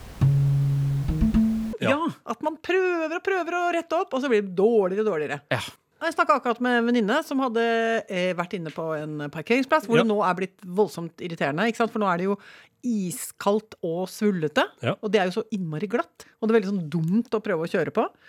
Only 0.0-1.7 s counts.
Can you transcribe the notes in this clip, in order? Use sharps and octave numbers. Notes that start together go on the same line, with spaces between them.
C#3
D#3
A3
A3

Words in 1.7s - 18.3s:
Ja. At man prøver og prøver å rette opp, og så blir det dårligere og dårligere. ja. Jeg snakka akkurat med en venninne som hadde eh, vært inne på en parkeringsplass, hvor Ja. det nå er blitt voldsomt irriterende. Ikke sant? For nå er det jo iskaldt og svullete, Ja. og det er jo så innmari glatt. Og det er veldig sånn dumt å prøve å kjøre på.